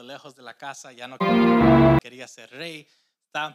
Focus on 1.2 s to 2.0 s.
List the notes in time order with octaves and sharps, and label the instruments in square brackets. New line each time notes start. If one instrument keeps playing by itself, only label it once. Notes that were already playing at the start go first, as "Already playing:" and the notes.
Already playing: [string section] F3 F4 [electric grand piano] G3
[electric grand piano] A#3
[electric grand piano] C#2 [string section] E3 E4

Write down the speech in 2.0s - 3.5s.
quería ser rey, estaban